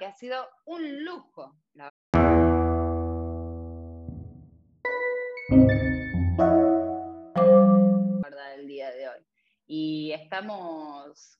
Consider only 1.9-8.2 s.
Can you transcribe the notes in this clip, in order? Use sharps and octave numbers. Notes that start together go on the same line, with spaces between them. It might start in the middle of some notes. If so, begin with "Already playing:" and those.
E2 E3
B4 B6
C#7
G#1 D2 C3 C4 D#4
A6 C#7
F2
E4 C#5 D#5 E5 F#5
F3 G3 C5 D6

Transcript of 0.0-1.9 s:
que ha sido un lujo, la